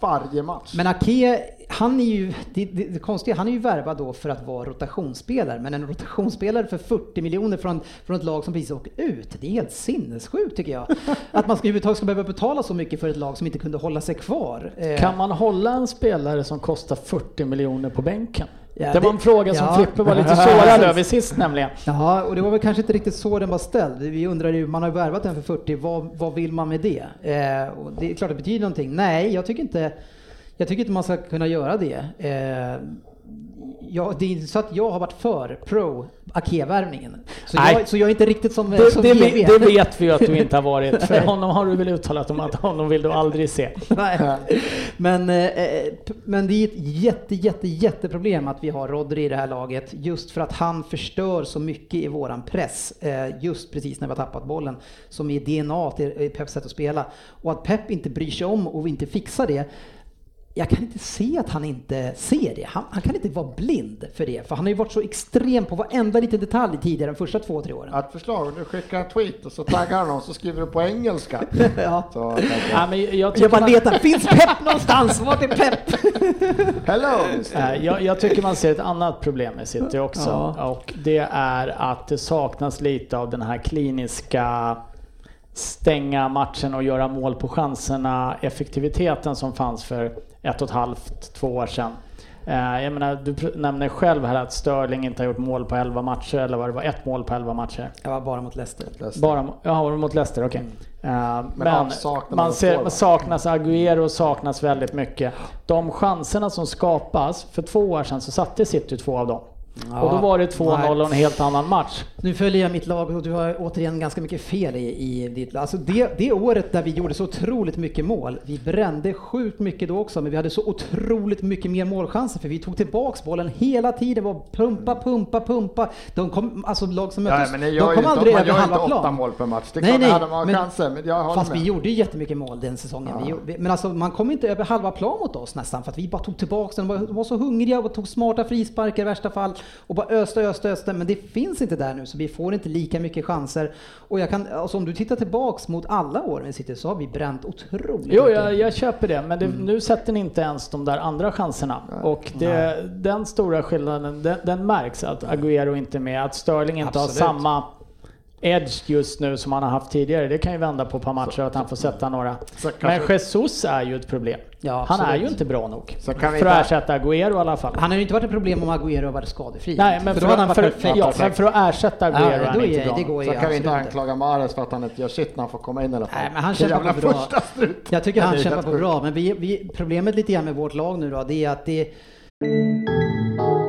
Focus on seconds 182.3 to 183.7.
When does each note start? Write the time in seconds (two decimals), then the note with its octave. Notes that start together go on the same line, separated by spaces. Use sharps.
182.41 D3 A3 B6
182.87 E2 B2 G4 A4 G#6
183.01 A2 B6
183.38 D#3 D#4 F#4 G#4 A4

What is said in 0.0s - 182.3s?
varje match. Men Ake, han är ju, det, det, det konstiga, han är ju värvad då för att vara rotationsspelare. Men en rotationsspelare för 40 miljoner från, från ett lag som precis åker ut, det är helt sinnessjukt tycker jag. Att man ska, överhuvudtaget ska behöva betala så mycket för ett lag som inte kunde hålla sig kvar. Eh, Kan man hålla en spelare som kostar 40 miljoner på bänken? Ja, det var det- en fråga som ja. Frippe var lite sårad över sist nämligen. Ja, och det var väl kanske inte riktigt så den var ställd. Vi undrar ju, man har värvat den för 40, vad, vad vill man med det? Eh, det är klart det betyder någonting. Nej, jag tycker inte, jag tycker inte man ska kunna göra det. Eh, ja, det är inte så att jag har varit för pro Ake-värvningen. Så så jag är inte riktigt som, Det, som det, det vet vi ju att du inte har varit. För honom har du väl uttalat om att honom vill du aldrig se. Nej. Men, eh, p- men det är ett jätte, jätte, jätteproblem att vi har Rodri i det här laget. Just för att han förstör så mycket i våran press. Eh, just precis när vi har tappat bollen. Som är DNA i Peps sätt att spela. Och att Pep inte bryr sig om och inte fixar det. Jag kan inte se att han inte ser det. Han, han kan inte vara blind för det. För han har ju varit så extrem på varenda liten detalj tidigare de första två, tre åren. Ett förslag, du skickar en tweet och så taggar han någon så skriver du på engelska. Ja. Så, jag, Ja, men jag, Jag tycker bara man, letar, finns Pep någonstans? Vart är Pep? Hello! jag, jag tycker man ser ett annat problem med City också. Ja. Och det är att det saknas lite av den här kliniska stänga matchen och göra mål på chanserna effektiviteten som fanns för ett och ett halvt, två år sedan. Eh, Jag menar, du nämner själv här att Sterling inte har gjort mål på 11 matcher, eller vad det var, ett mål på 11 matcher. Jag var bara mot Leicester. Bara, mo- ja, var det mot Leicester, okej. Eh, men avsaknad av man en ser, forward. saknas Agüero saknas väldigt mycket. De chanserna som skapas, för två år sedan så satte City två av dem. Och då var det 2-0 och en helt annan match. Nu följer jag mitt lag och du har återigen ganska mycket fel i, i ditt lag. Alltså det, det året där vi gjorde så otroligt mycket mål, vi brände sjukt mycket då också, men vi hade så otroligt mycket mer målchanser för vi tog tillbaks bollen hela tiden, var pumpa, pumpa, pumpa. De kom, alltså lag som Ja, möttes, men ni de kom aldrig över gör inte halva åtta plan. mål per match. Det Nej, nej, hade man men- chanser, men Fast med. vi gjorde ju jättemycket mål den säsongen. Vi gjorde, men alltså man kom inte över halva plan mot oss nästan för att vi bara tog tillbaka den. De var, de var så hungriga och tog smarta frisparkar i värsta fall och bara öste, öste, öste. Men det finns inte där nu så vi får inte lika mycket chanser. Och jag kan, alltså om du tittar tillbaks mot alla år vi sitter så har vi bränt otroligt Jo, mycket. jag, jag köper det, men det, nu sätter ni inte ens de där andra chanserna. Och det, den stora skillnaden, den, den märks att Agüero inte är med, att Sterling inte Absolut. har samma edge just nu som han har haft tidigare. Det kan ju vända på ett par matcher att han får sätta några. Så Men Jesus är ju ett problem. Ja, han är ju inte bra nog. Så kan vi För att inte- ersätta Agüero i alla fall. Han har ju inte varit ett problem om Agüero varit skadefri. Nej, men för för, han för, för, ja, men för att ersätta Agüero Ja, är han inte bra det går Så kan vi inte anklaga Mahrez för att han inte gör sitt när han får komma in i alla fall. Nej, men han kämpar på bra. Jag tycker han kämpar på bra, men vi, vi, problemet lite grann med vårt lag nu då, det är att det